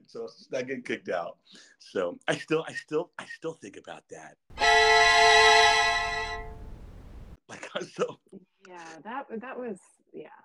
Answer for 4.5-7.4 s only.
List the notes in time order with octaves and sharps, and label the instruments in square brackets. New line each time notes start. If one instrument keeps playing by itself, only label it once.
[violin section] A4 F5 G#5 C6 E6 B6